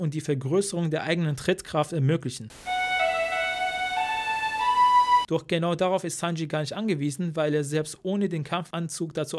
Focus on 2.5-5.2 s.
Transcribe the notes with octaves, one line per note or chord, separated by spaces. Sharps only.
F#5
E5
F#5
A5
B5